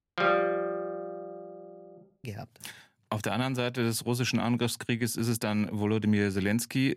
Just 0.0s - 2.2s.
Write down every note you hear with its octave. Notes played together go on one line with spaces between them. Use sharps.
F3 G3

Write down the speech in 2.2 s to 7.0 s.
gehabt. Auf der anderen Seite des russischen Angriffskrieges ist es dann Volodymyr Zelensky.